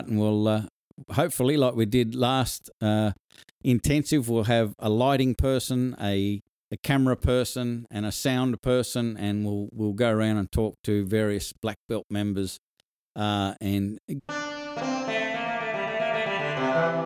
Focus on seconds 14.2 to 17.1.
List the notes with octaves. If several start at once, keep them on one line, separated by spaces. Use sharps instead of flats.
D4
A#3
C4
A3
A#3
A#3
A3
G3
A3
A#3
A3
G3
D3
C3
E3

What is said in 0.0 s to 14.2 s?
and we'll uh, hopefully, like we did last uh, intensive, we'll have a lighting person, a a camera person, and a sound person, and we'll we'll go around and talk to various black belt members uh, and